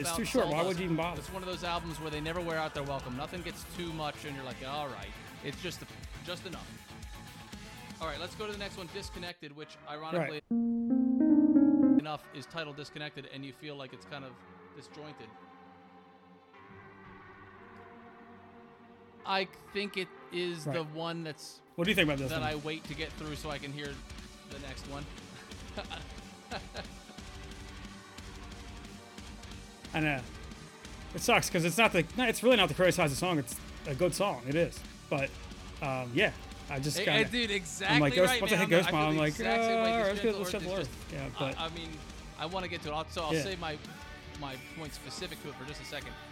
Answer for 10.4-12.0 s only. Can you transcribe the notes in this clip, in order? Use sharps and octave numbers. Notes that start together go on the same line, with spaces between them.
A#3
C4
D#4
D4
C#4
C4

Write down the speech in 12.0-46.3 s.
enough is titled Disconnected, and you feel like it's kind of disjointed. I think it is the one that's What do you think about this that one? I wait to get through so I can hear the next one. I know. It sucks because it's not the. It's really not the criticize the song. It's a good song. It is. But um, yeah, I just kind of. dude, exactly I'm like, Ghost, right. I hit Ghost Mile, I'm like, way. "Ah, let's go- let's Gentle Gentle Earth. Yeah, but- I, I mean, I want to get to it. I'll, so I'll Yeah. say my my point specific to it for just a second.